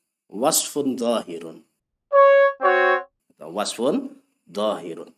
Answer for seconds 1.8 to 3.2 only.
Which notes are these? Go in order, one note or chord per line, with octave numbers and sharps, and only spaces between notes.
C#5
C4 F#4 C#5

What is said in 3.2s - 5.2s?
Wasfun dhahirun.